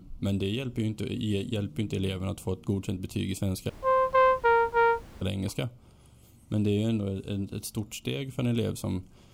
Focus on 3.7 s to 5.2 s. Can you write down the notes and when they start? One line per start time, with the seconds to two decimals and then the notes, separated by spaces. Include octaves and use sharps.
3.84 C5
4.14 C5
4.44 A#4
4.74 A#4